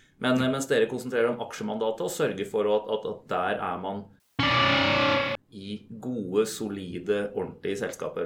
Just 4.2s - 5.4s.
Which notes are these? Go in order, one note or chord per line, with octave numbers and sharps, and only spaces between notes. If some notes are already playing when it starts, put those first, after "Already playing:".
C#4 D5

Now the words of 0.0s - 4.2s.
Men eh, mens dere konsentrerer om aksjemandatet og sørger for at, at, at der er man